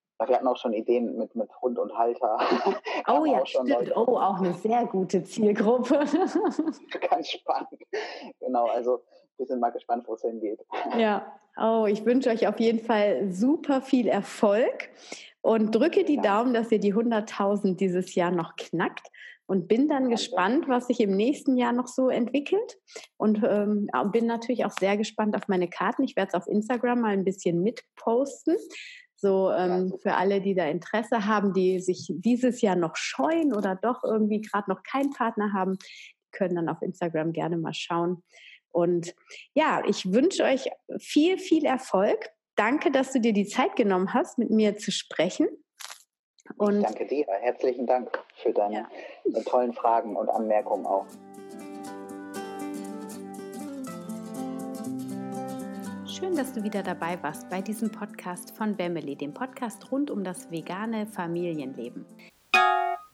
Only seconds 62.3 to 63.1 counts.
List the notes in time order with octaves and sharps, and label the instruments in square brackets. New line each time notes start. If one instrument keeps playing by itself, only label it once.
[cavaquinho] F#4 F5 G#5 [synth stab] D#6